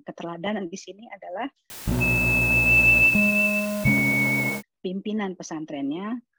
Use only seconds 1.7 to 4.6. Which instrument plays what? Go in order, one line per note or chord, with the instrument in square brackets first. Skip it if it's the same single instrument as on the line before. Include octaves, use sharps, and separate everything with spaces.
[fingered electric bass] A#1 B2
[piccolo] E7
[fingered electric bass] G#3
[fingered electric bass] C3 G#3 C#4 [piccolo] C#7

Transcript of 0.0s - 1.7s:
Keteladanan di sini adalah